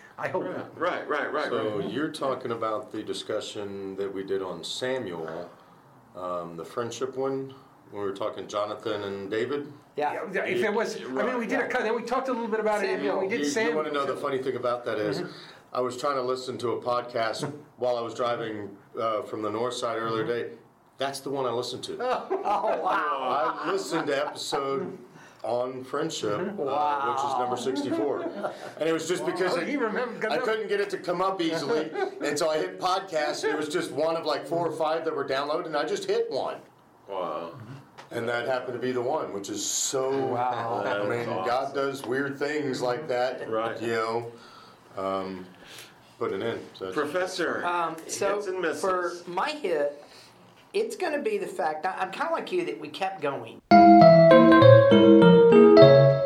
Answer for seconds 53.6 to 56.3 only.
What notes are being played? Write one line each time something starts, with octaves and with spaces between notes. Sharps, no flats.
G#3 E4 F5
E3 E5
A#3 E4 C5
C5
A#2 C#5
G#3 E4 A#4
F3 A#4
A#3 E4 G#4
E5
C#3 C#5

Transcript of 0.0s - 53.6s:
I hope not. Right, right, right, So right. you're talking about the discussion that we did on Samuel, um, the friendship one, when we were talking Jonathan and David. Yeah. Yeah, If it was, I mean, we did a, cut- then we talked a little bit about it, and we You, did Sam. want to know the funny thing about that is, I was trying to listen to a podcast while I was driving uh, from the north side earlier today. That's the one I listened to. Oh wow. I listened to episode on friendship, uh, which is number 64. And it was just because Oh, it- he remembered- I couldn't get it to come up easily. And so I hit podcast. And it was just one of like four or five that were downloaded. And I just hit one. Wow. And that happened to be the one, which is so. Wow. I mean, That's God does weird things like that. Right. You know. um, putting in. So Professor, Um, so hits and misses. for my hit, it's going to be the fact I'm kind of like you that we kept going